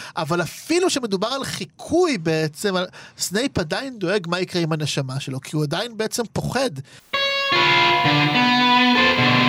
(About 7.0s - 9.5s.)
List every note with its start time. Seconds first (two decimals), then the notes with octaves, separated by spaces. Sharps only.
7.14 C#5
7.52 F4 B4
8.05 D3
8.34 B3
8.95 A4 C5
9.18 B2 D3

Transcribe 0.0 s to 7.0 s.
אבל אפילו שמדובר על חיקוי בעצם, סנייפ עדיין דואג מה יקרה עם הנשמה שלו, כי הוא עדיין בעצם פוחד